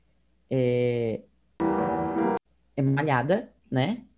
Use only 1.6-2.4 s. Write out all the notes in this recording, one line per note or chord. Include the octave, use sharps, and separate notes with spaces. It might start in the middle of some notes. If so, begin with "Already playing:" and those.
Already playing: E2 E3 G3 A#3
E2
E3 G3 A#3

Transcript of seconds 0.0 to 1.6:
é,